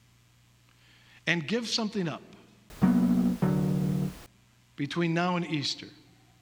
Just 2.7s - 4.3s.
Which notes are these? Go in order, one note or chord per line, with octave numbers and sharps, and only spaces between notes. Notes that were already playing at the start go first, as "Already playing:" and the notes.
C2 F#3 A#3 B3
F1 D3 F#3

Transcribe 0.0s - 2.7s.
and give something up